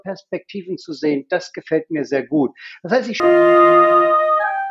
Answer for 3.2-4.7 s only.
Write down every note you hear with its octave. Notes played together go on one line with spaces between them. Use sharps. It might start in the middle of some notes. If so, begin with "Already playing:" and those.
Already playing: F4 D#5
G#5
G5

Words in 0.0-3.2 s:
Perspektiven zu sehen. Das gefällt mir sehr gut. Das heißt, ich